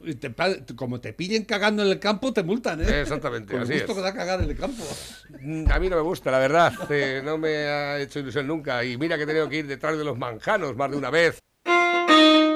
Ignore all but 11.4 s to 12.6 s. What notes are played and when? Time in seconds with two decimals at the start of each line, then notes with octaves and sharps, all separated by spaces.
11.67 F4
12.08 D#4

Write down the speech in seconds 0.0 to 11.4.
te como te pillen cagando en el campo, te multan, ¿eh? Exactamente, Con así gusto es. que da cagar en el campo. Mm, A mí no me gusta, la verdad. eh, no me ha hecho ilusión nunca. Y mira que he tenido que ir detrás de los manjanos más de una vez